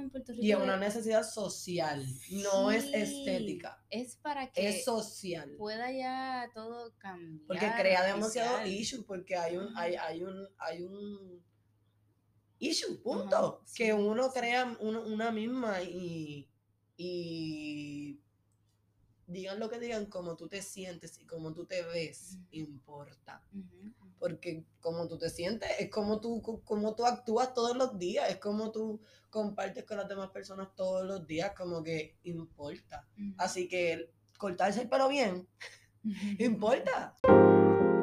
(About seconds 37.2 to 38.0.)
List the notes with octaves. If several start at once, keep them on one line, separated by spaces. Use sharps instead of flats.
C5
G#2 F3 G#3 C4 G4 A#4
F3 G#3 C4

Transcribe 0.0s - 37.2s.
en Puerto Rico. Y es una necesidad social, no es estética. Es para que es social. pueda ya todo cambiar. Porque crea demasiado issue, porque hay un, hay, hay un, hay un issue, punto. que uno crea una misma y, y digan lo que digan, como tú te sientes y como tú te ves, importa. Porque como tú te sientes es como tú, como tú actúas todos los días, es como tú compartes con las demás personas todos los días, como que importa. Así que cortarse el pelo bien, importa.